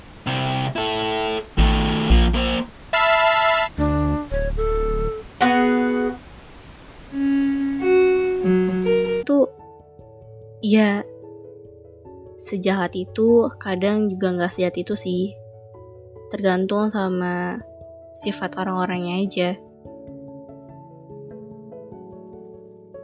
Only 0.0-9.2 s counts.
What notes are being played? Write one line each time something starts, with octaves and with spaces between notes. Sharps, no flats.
C2 C3
E4 A4
A1 D#3 A3
A#1 F3 A#3
A#3 C5
E5 A5 B5 E6 F6 C7
D2 D4
D1 C#5
A4
B3 F#4 G#4
C#4
F#4
F#3
A#4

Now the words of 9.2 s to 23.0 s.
tuh, ya sejahat itu kadang juga nggak sejahat itu sih tergantung sama sifat orang-orangnya aja